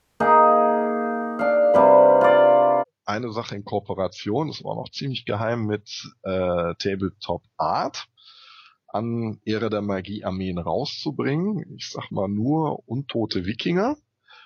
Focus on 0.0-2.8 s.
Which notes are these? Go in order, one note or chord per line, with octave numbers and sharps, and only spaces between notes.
A#3 D#4 G#4
D4 F5
C3 G3 B4
F4 D5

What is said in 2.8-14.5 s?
eine Sache in Kooperation, das war noch ziemlich geheim mit äh, Tabletop Art an Ehre der Magie-Armeen rauszubringen. Ich sag mal nur untote Wikinger.